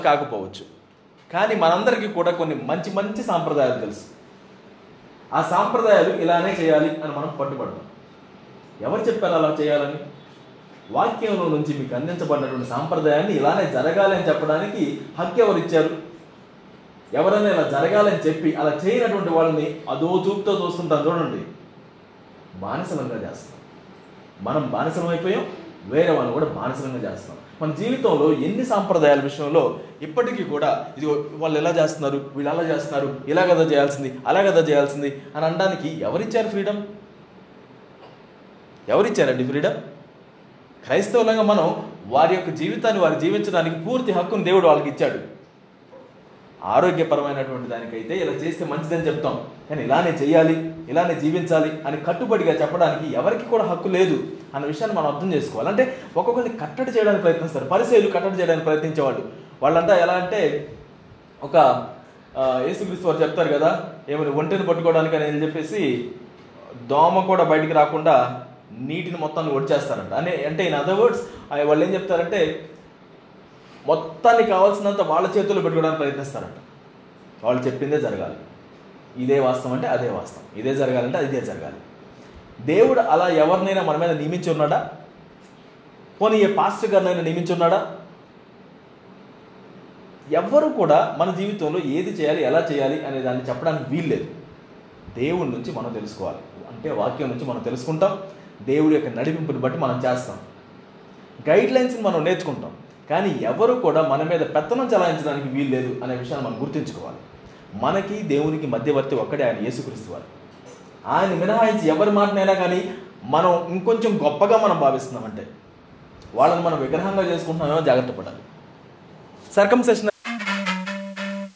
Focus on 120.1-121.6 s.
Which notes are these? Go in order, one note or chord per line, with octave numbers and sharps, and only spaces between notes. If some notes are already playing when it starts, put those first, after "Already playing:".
A#3
G#3
G3
F#3
G3
G3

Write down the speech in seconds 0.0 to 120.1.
కాకపోవచ్చు. కానీ మనందరికీ కూడా కొన్ని మంచి మంచి సాంప్రదాయాలు తెలుసు. ఆ సాంప్రదాయాలు ఇలానే చేయాలి అని మనం పట్టుబడతాం ఎవరు చెప్పారు అలా చేయాలని? వాక్యంలో నుంచి మీకు అందించబడినటువంటి సాంప్రదాయాన్ని ఇలానే జరగాలి అని చెప్పడానికి హక్కు ఎవరు ఇచ్చారు? ఎవరైనా ఇలా జరగాలని చెప్పి అలా చేయనటువంటి వాళ్ళని అదో చూపుతో చూస్తుంటాం చూడండి. బానిసలంగా చేస్తాం. మనం బానిసలం అయిపోయాం వేరే వాళ్ళని కూడా బానిసలంగా చేస్తాం. మన జీవితంలో ఎన్ని సాంప్రదాయాల విషయంలో ఇప్పటికీ కూడా ఇది వాళ్ళు ఎలా చేస్తున్నారు వీళ్ళు అలా చేస్తున్నారు ఇలా కదా చేయాల్సింది అలా కదా చేయాల్సింది అని అనడానికి ఎవరిచ్చారు ఫ్రీడమ్? ఎవరిచ్చారండి ఫ్రీడమ్? క్రైస్తవులంగా మనం వారి యొక్క జీవితాన్ని వారు జీవించడానికి పూర్తి హక్కును దేవుడు వాళ్ళకి ఇచ్చాడు. ఆరోగ్యపరమైనటువంటి దానికైతే ఇలా చేస్తే మంచిదని చెప్తాం. కానీ ఇలానే చేయాలి ఇలానే జీవించాలి అని కట్టుబడిగా చెప్పడానికి ఎవరికి కూడా హక్కు లేదు అన్న విషయాన్ని మనం అర్థం చేసుకోవాలి. అంటే ఒక్కొక్కరిని కట్టడి చేయడానికి ప్రయత్నిస్తారు. పరిచయలు కట్టడి చేయడానికి ప్రయత్నించేవాళ్ళు. వాళ్ళంతా ఎలా అంటే ఒక ఏసుక్రీస్తు యేసుక్రీస్తు వారు చెప్తారు కదా ఏమైనా ఒంటిని పట్టుకోవడానికి అని చెప్పేసి దోమ కూడా బయటికి రాకుండా నీటిని మొత్తాన్ని ఒడిచేస్తారంట. అనే అంటే ఇన్ అదర్ వర్డ్స్ వాళ్ళు ఏం చెప్తారంటే మొత్తాన్ని కావాల్సినంత వాళ్ళ చేతుల్లో పెట్టుకోవడానికి ప్రయత్నిస్తారంట. వాళ్ళు చెప్పిందే జరగాలి. ఇదే వాస్తవం అంటే అదే వాస్తవం. ఇదే జరగాలంటే అదే జరగాలి. దేవుడు అలా ఎవరినైనా మన మీద నియమించి ఉన్నాడా? పోనీ ఏ పాస్టర్ గారినైనా నియమించి ఉన్నాడా? ఎవ్వరు కూడా మన జీవితంలో ఏది చేయాలి ఎలా చేయాలి అనే దాన్ని చెప్పడానికి వీల్లేదు దేవుడి నుంచి మనం తెలుసుకోవాలి. అంటే వాక్యం నుంచి మనం తెలుసుకుంటాం. దేవుడి యొక్క నడిపింపుని బట్టి మనం చేస్తాం. గైడ్ లైన్స్ని మనం నేర్చుకుంటాం. కానీ ఎవరు కూడా మన మీద పెత్తనం చలాయించడానికి వీలు లేదు అనే విషయాన్ని మనం గుర్తుంచుకోవాలి. మనకి దేవునికి మధ్యవర్తి ఒక్కడే ఆయన యేసుక్రీస్తు వారు. ఆయన మినహాయించి ఎవరి మాటనైనా కానీ మనం ఇంకొంచెం గొప్పగా మనం భావిస్తున్నామంటే వాళ్ళని మనం విగ్రహంగా చేసుకుంటున్నామేమో జాగ్రత్త పడాలి. సర్కంసెషన్